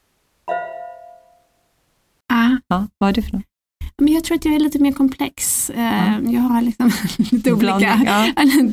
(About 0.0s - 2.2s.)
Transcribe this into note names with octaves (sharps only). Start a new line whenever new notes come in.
C5 E5 F5 B5